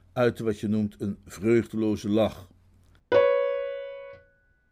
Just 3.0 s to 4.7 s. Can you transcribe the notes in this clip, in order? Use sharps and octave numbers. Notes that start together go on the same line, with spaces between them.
B4 C#5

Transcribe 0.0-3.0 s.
uitte wat je noemt een vreugdeloze lach.